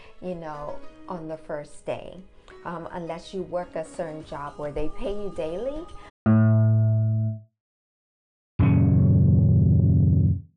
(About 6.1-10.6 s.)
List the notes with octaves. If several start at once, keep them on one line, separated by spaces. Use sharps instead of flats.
A2
D#1 F#2 C#3 C#4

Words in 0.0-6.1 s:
you know, on the first day. Um, unless you work a certain job where they pay you daily.